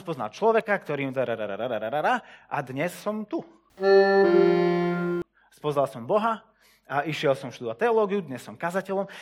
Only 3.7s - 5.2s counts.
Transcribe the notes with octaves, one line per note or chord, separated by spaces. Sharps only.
G3
F3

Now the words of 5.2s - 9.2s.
Spoznal som Boha a išiel som študovať teológiu, dnes som kazateľom.